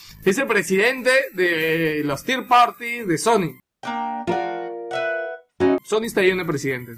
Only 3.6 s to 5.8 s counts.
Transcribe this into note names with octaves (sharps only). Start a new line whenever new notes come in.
A#3 D4 G5
F3 F4 F#4 A#4 D5
B4 E5 F#5
E3 C#4 D#4 F#4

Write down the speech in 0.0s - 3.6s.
Es el presidente de los tier parties de Sony.